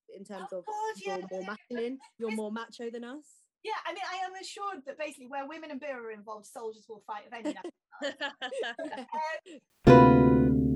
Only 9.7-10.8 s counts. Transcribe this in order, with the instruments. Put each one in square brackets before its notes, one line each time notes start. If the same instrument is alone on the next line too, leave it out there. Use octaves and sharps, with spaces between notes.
[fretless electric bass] D2 C3 A#3 [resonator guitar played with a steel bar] F4 F#4 B4